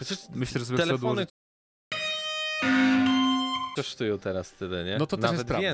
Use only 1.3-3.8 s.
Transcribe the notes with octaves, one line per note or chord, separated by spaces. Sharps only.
D#5
G#2 C4
C6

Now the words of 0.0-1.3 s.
Chociaż Myślę, że sobie telefony odłożyć...